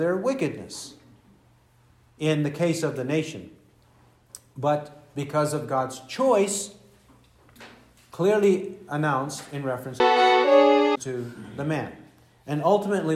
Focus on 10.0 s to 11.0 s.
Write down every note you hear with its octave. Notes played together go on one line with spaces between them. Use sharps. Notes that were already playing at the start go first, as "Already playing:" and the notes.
Already playing: B3 F#4 A4
F#5
D4 G#4 C#5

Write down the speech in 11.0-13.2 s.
to the man. And ultimately,